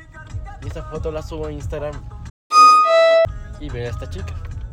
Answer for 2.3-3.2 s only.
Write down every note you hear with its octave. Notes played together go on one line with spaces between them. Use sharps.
D#6
E5